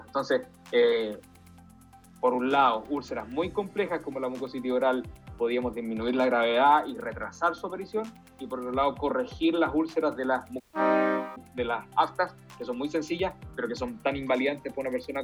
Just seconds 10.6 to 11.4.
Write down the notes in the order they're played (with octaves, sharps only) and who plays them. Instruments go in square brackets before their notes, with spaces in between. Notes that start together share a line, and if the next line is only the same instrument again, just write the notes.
[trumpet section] G3 C4 D#4